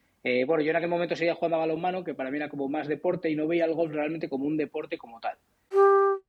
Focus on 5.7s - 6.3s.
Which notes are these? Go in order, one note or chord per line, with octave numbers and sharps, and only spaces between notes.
G4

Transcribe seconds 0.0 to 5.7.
eh, bueno, yo en aquel momento seguía jugando a balonmano, que para mí era como más deporte y no veía el golf realmente como un deporte como tal.